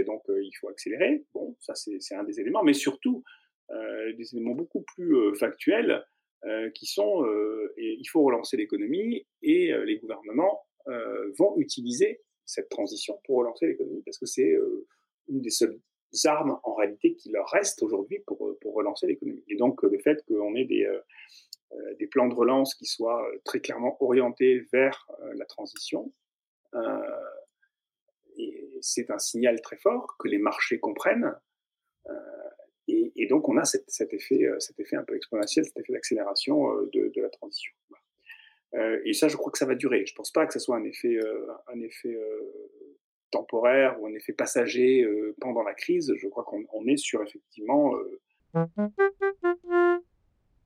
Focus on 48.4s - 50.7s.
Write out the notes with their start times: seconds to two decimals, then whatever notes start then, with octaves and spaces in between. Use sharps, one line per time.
48.55 E3
48.78 G#3
48.99 G4
49.21 G4
49.44 F4
49.66 F4